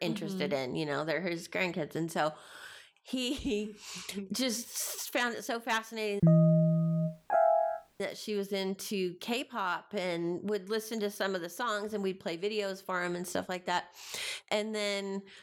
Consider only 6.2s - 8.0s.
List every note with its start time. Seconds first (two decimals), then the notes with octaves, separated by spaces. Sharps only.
6.23 E3 D#5
7.30 E5 F5 G5 G#5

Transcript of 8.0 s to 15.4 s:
that she was into k-pop and would listen to some of the songs and we'd play videos for him and stuff like that. And then